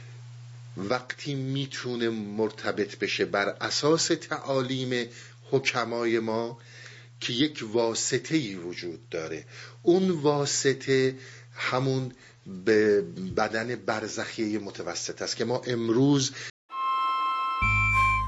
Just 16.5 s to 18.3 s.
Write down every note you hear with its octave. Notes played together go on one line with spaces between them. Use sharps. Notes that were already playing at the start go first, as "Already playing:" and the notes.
C6 E6
G#1 D7
C6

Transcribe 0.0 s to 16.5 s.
وقتی می‌تونه مرتبط بشه بر اساس تعالیم حکمای ما که یک واسطه ای وجود داره. اون واسطه همون به بدن برزخیه متوسط است که ما امروز